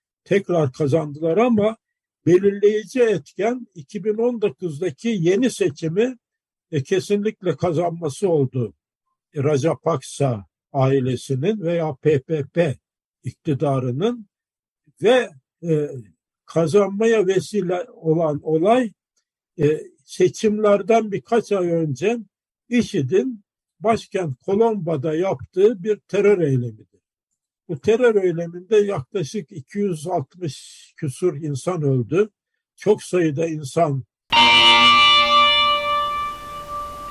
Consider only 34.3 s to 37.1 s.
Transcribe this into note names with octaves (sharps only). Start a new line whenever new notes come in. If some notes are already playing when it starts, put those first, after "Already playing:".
D5 A#5